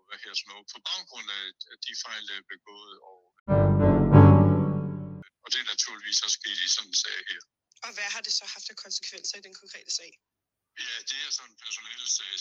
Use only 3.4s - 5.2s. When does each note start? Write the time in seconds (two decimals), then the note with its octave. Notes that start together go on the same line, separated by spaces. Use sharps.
3.48 G1 F#2 D3 G3
3.80 F#1 F#2 D3
4.12 G2 D3 F#3 C#4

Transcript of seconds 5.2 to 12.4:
og det er naturligvis også sket i sådan en sag her. Og hvad har det så haft af konsekvenser i den konkrete sag? Ja, det er sådan en personalesag,